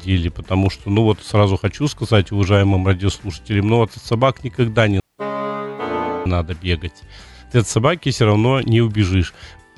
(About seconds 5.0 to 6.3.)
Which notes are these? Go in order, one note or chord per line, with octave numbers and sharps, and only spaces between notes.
C#3 G#3
F2 A#2 A3 B3 D4 A4